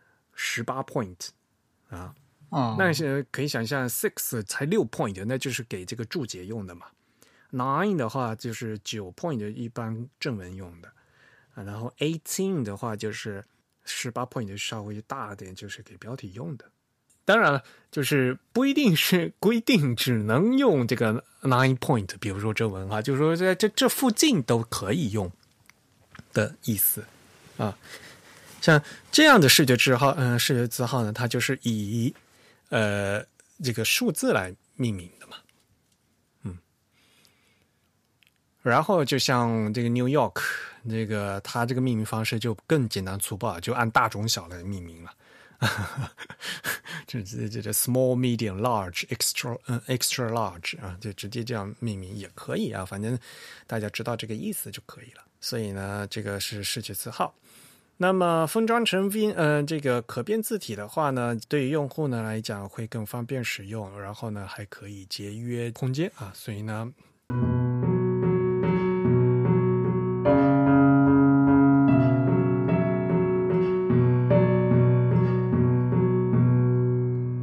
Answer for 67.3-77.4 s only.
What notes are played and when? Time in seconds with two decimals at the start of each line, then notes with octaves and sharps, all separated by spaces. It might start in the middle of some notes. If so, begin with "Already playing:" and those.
Already playing: B2 B4
67.42 B2
67.83 F#3
68.22 F#3
68.63 F#3
69.05 B2
69.45 F#3
69.85 F#3
70.25 C#3 D5
70.66 C#3
71.07 C#3
71.47 C#3
71.88 B2 E5
72.27 F#3
72.68 F#3 E5
73.10 F#3
73.50 F#3
73.90 B2
74.30 F#3 D5
74.71 B2
75.11 F#3
75.53 B2
75.92 F#3
76.33 B2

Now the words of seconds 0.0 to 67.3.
十八 point 啊。啊，那些可以想象，six 才六 point，那就是给这个注解用的嘛。nine 的话就是九 point，一般正文用的 啊。然后 eighteen 的话就是 十八 point，稍微大点，就是给标题用的。当然了，就是不一定是规定只能用这个 nine point，比如说正文啊，就是说在这这附近都可以用 的意思啊。像这样的视觉字号，嗯，视觉字号呢，它就是以呃，这个数字来命名的嘛，嗯，然后就像这个 New York，这个它这个命名方式就更简单粗暴，就按大中小来命名了，这这这这 small、medium、large、extra 嗯 extra large 啊，就直接这样命名也可以啊，反正 大家知道这个意思就可以了。所以呢，这个是世界字号。那么封装成 V 呃这个可变字体的话呢，对于用户呢来讲会更方便使用，然后呢还可以节约空间啊，所以呢